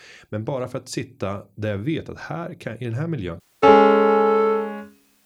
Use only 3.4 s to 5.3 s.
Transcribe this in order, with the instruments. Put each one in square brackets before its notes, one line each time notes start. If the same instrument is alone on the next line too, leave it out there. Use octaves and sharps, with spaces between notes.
[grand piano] G#3 C#4 [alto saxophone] A4